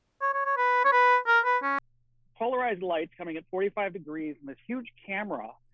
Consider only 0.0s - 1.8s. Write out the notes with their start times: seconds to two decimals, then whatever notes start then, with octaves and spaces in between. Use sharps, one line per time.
0.22 C#5
0.34 C#5
0.46 C#5
0.57 B4
0.85 C#5
0.92 B4
1.27 A#4
1.45 B4
1.63 C#4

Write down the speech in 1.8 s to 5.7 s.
polarized lights coming at 45 degrees and this huge camera